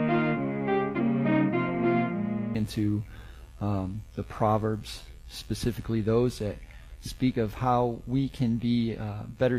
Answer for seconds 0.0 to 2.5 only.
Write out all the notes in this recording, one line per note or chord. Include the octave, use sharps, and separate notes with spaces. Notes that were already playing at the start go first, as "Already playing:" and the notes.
Already playing: D#3 A#3
F4
C#3 G#3
G4
C#3 G3 A#3 F4
D#4
C3 F3 A#3 F4
F4
A#2 G#3